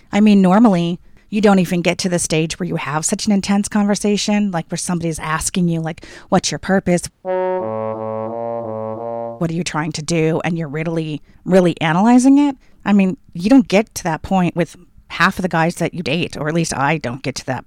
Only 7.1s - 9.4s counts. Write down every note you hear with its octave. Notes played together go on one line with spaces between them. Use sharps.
F#3
A2
A2
A#2
A2
A#2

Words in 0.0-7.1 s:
I mean, normally, you don't even get to the stage where you have such an intense conversation, like where somebody's asking you, like, what's your purpose?